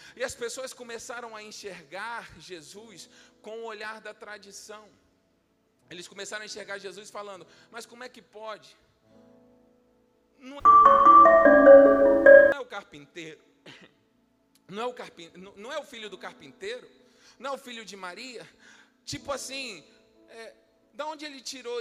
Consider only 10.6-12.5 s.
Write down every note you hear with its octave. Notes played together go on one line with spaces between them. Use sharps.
A4 D6
C#5 C#6
E4 D6
C#5 E5
C#4 D5
C#4 C#5
G#4
E4
C#5 D5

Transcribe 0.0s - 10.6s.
e as pessoas começaram a enxergar Jesus com o olhar da tradição. Eles começaram a enxergar Jesus falando: Mas como é que pode? Não